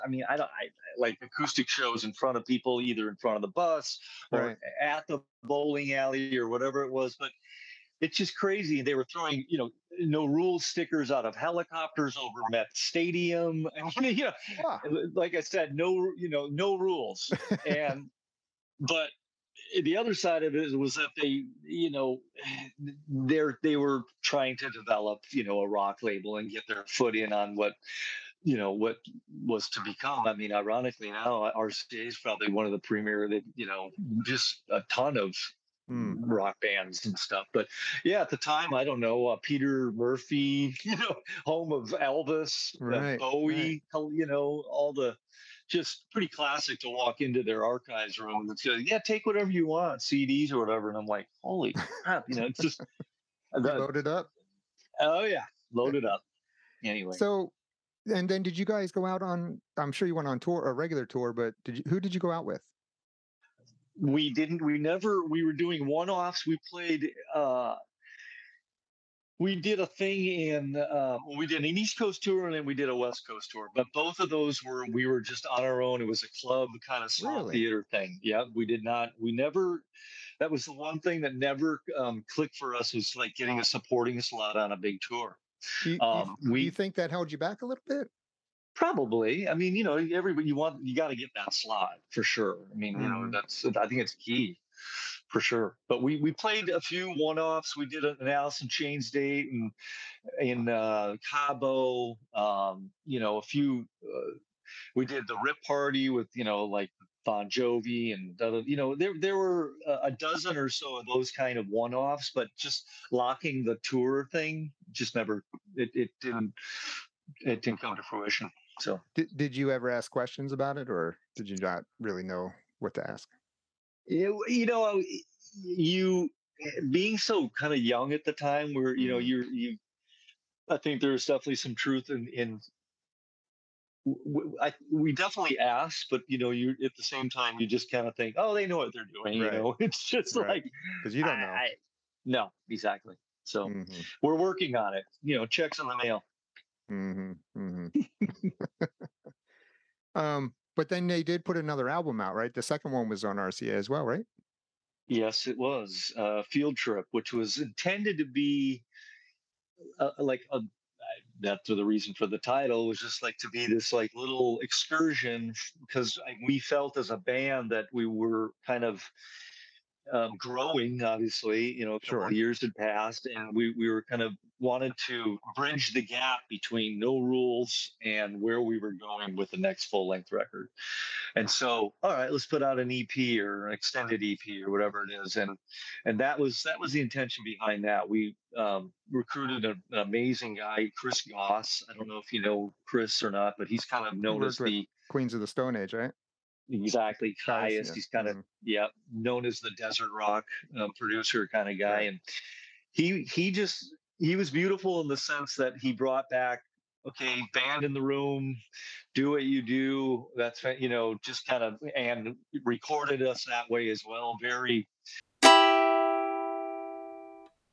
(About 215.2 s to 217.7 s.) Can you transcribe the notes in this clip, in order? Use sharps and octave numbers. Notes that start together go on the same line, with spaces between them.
E4 G4 E5 B5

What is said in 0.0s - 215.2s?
I mean, I don't I, like acoustic shows in front of people, either in front of the bus or Right. at the bowling alley or whatever it was. But it's just crazy. They were throwing, you know, no rules stickers out of helicopters over Met Stadium. And, you know, Wow. like I said, no, you know, no rules. and but the other side of it was that they, you know, they're they were trying to develop, you know, a rock label and get their foot in on what, you know, what was to become. I mean, ironically now, RCA is probably one of the premier that, you know, just a ton of Hmm. rock bands and stuff. But yeah, at the time, I don't know, uh, Peter Murphy, you know, home of Elvis, uh, Right, Bowie, you know, all the just pretty classic to walk into their archives room and say, yeah, take whatever you want, CDs or whatever. And I'm like, holy crap, you know, it's just, the- Loaded up. oh yeah, loaded up. Anyway, So, and then did you guys go out on? I'm sure you went on tour, a regular tour, but did you? Who did you go out with? we didn't we never we were doing one-offs we played uh we did a thing in uh, we did an east coast tour and then we did a west coast tour but both of those were we were just on our own it was a club kind of small Really? theater thing yeah we did not we never that was the one thing that never um, clicked for us was like getting a supporting slot on a big tour Do you, um, do we you think that held you back a little bit? Probably. I mean, you know, everybody you want you got to get that slot for sure. I mean, you know, Mhm. that's I think it's key for sure. But we we played a few one offs. We did an Alice in Chains date and in uh, Cabo. Um, you know, a few. Uh, we did the Rip Party with you know like Bon Jovi and you know there there were a a dozen or so of those kind of one offs, but just locking the tour thing just never it it didn't it didn't come to fruition. So. Did, did you ever ask questions about it, or did you not really know what to ask? You, you know you being so kind of young at the time where you know Mhm. you're you i think there's definitely some truth in in I, we definitely ask, but you know, you at the same time you just kind of think, oh, they know what they're doing. Right. You know, it's just Right. like Because you don't know. I- no, exactly. So Mhm, we're working on it. You know, checks in the mail. mhm, mhm. um, but then they did put another album out, right? The second one was on RCA as well, right? Yes, it was a field trip, which was intended to be uh, uh like um, a. That's the reason for the title was just like to be this like little excursion because we felt as a band that we were kind of um, growing. Obviously, you know, a couple Sure. of years had passed, and we we were kind of wanted to bridge the gap between No Rules and where we were going with the next full length record. And so, all right, let's put out an EP or an extended EP or whatever it is. And and that was that was the intention behind that. We um, recruited an, an amazing guy, Chris Goss. I don't know if you know Chris or not, but he's kind of known as the Queens of the Stone Age, right? Exactly highest. yeah. He's kind of Mhm. yeah known as the desert rock uh, producer kind of guy, Right. and he he just he was beautiful in the sense that he brought back okay band in the room do what you do that's you know just kind of and recorded us that way as well very